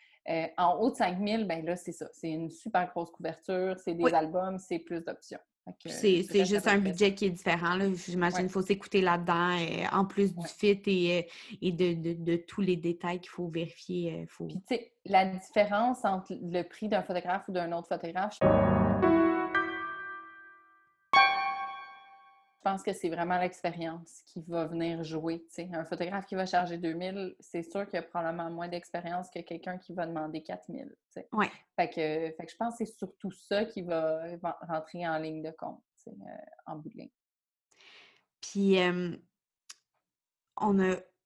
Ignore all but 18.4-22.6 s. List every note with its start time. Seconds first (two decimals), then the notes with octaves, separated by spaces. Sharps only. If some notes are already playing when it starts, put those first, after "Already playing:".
18.41 G#1 D#2 F#3 G3 C#5 D#5
19.02 E4 F#4
19.55 D6 G6 B6
21.13 G5 C#6